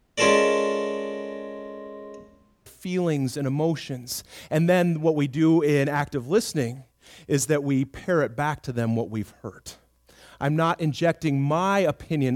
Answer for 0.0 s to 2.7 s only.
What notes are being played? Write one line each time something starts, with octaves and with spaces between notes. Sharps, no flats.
G#3 C#4 F4 A4 A#4 D5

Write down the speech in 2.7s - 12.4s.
feelings and emotions. And then what we do in active listening is that we parrot back to them what we've heard. I'm not injecting my opinion